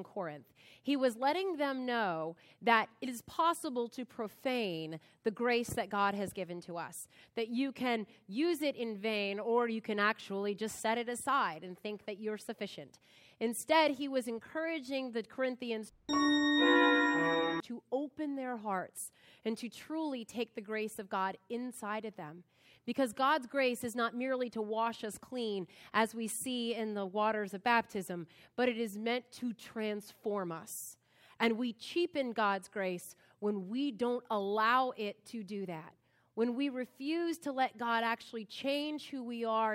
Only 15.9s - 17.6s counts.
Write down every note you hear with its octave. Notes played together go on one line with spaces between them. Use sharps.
D4 C#6 A#6
C#4 F4 B4
E3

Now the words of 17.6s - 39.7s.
to open their hearts and to truly take the grace of God inside of them. Because God's grace is not merely to wash us clean, as we see in the waters of baptism, but it is meant to transform us. And we cheapen God's grace when we don't allow it to do that. When we refuse to let God actually change who we are